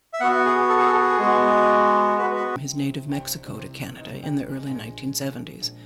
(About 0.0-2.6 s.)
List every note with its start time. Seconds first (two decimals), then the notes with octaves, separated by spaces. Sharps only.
0.13 E5
0.20 B3 F#4 F#5
0.45 G#4
0.69 A4
0.79 G#4
0.86 A4
1.02 G#4
1.19 G#3 B3 F#4
2.18 F#4 B4
2.22 B3
2.36 B4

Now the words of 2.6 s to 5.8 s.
his native Mexico to Canada in the early 1970s.